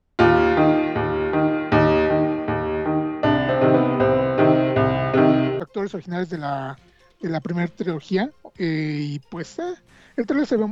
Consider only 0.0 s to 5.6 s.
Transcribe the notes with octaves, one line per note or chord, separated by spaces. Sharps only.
D#2 F4
D#3
D#2
D#3
D#2 D#4
D#3
D#2
D#3
C2 D4
C4
C3 D#3
B3
C2 C4
C3 D#3
C2
C3 D#3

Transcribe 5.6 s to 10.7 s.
actores originales de la, de la primera trilogía. eh, y pues eh, el trailer se ve,